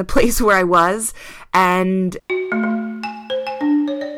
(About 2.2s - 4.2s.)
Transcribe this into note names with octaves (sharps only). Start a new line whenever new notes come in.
F#4
A3
A3
G#5
C5
G#5
D4
C#5
D5